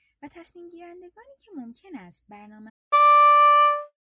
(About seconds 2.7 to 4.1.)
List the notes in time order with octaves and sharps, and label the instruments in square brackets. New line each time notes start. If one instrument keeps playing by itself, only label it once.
[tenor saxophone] D5